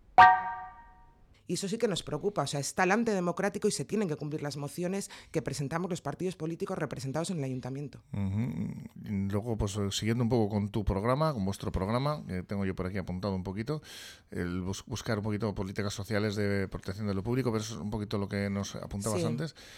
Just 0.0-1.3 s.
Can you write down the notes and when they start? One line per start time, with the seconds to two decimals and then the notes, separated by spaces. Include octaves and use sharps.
0.18 F#5 A#5 D6 G6 A#6